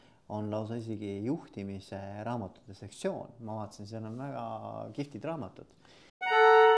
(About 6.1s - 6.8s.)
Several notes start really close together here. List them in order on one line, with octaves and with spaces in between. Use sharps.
F#5 A#5 A4